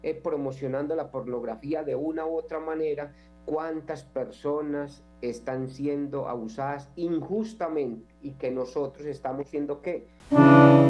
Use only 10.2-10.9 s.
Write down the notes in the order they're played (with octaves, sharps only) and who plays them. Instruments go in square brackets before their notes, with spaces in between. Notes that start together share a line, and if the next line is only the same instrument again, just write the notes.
[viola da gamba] C#3 E3 [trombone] D4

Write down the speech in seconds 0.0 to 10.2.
promocionando la pornografía de una u otra manera, cuántas personas están siendo abusadas injustamente y que nosotros estamos siendo que